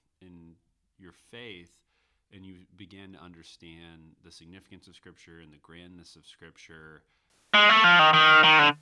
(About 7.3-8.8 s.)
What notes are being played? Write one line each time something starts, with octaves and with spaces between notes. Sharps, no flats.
G#3
A3
F3
D#3
D#3
D#3
D3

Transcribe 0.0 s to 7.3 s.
in your faith and you begin to understand the significance of scripture and the grandness of scripture